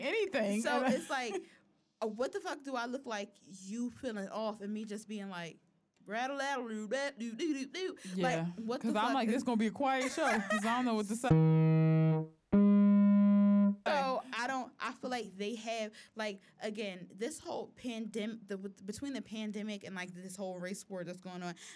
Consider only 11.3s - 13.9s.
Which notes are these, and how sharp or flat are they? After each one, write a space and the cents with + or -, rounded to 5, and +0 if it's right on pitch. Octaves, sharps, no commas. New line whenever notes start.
D#3 +40
G#3 -40